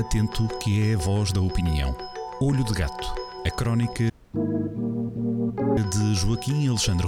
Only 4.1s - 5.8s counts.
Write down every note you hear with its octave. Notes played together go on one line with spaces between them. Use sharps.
G#2 D#3 A#3 E4
A#2 G3 A#3
A#2 G3 A#3
A#2 G3 C#4 G#4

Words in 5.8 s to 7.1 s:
de Joaquim Alexandre